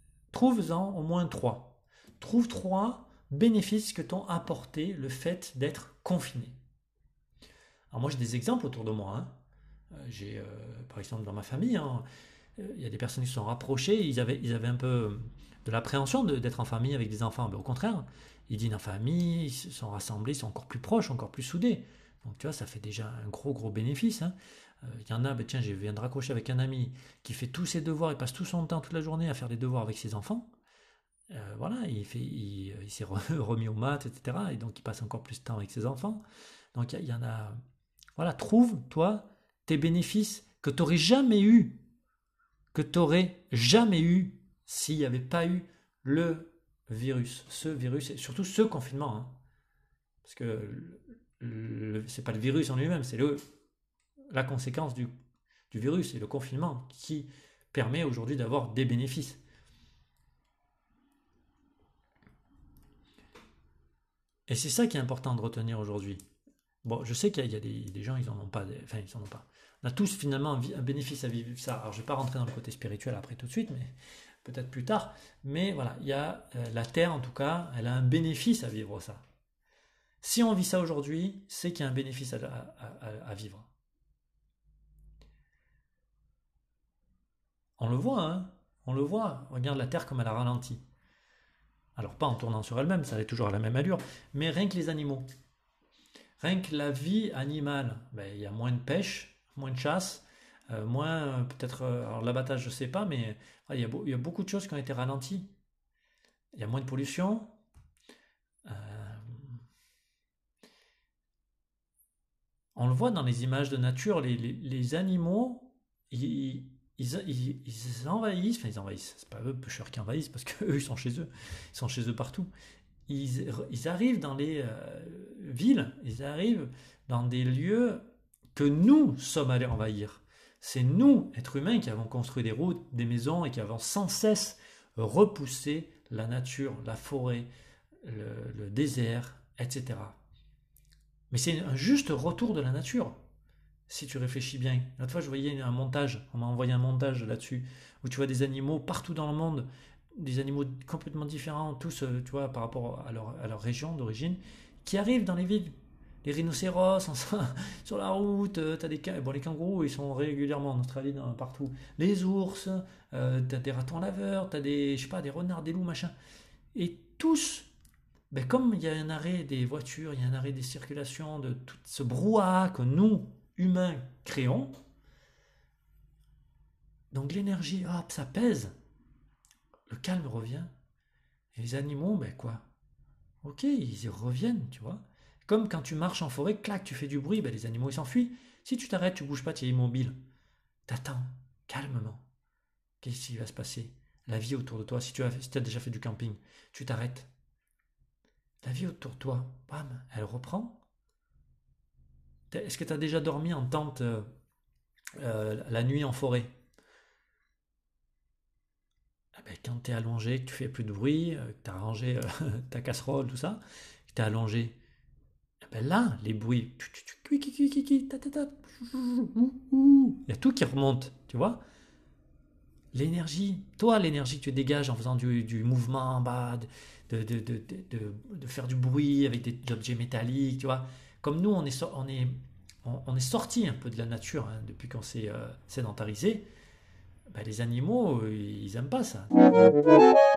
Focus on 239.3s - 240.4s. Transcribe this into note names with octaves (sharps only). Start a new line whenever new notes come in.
F#3 B3 C#4 D#4
A2 F#3 A#4
D3
D3 D#4 E4 B4
C4 F#4 A4 G#5 A5
C#5 D#5 G#5